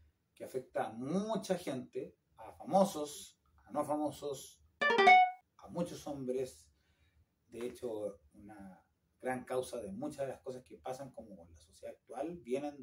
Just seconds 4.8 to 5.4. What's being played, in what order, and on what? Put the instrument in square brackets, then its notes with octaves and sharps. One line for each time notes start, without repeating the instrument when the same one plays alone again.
[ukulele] D5
A#4
G4
F#5